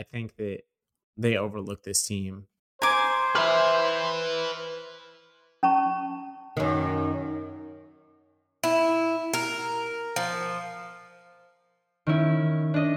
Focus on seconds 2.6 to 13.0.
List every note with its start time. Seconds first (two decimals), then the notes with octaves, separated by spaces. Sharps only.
2.82 C5 G#5 A#5 D6 G#6
3.35 B4 E5 B5 C6 F6
5.63 C#4 A5 A#5 C#6
6.57 F#2 D#3
8.63 E4
9.33 A#4
10.16 F3
12.07 D#3 C#4 E4
12.74 D4 D#5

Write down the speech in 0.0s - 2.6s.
think that they overlooked this team.